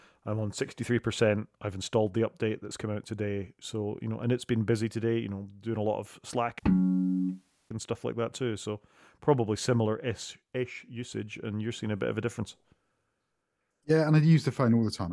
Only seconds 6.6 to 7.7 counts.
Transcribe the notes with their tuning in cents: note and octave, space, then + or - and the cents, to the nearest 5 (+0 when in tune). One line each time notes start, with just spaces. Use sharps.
F#3 +0 C#4 +0